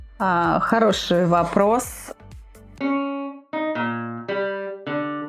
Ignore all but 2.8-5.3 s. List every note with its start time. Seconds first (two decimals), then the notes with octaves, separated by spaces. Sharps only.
2.81 C#4
3.53 D#4
3.75 A#2
4.28 G3
4.86 D3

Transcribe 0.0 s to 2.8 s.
А, хороший вопрос.